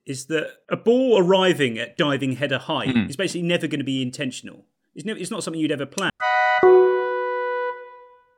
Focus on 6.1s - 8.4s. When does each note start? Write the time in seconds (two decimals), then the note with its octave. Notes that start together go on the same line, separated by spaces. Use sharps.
6.21 D#5 F#5 B5
6.63 F#4 B4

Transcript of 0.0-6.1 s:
is that a ball arriving at diving header height mm. is basically never going to be intentional. It's, never, it's not something you'd ever plan.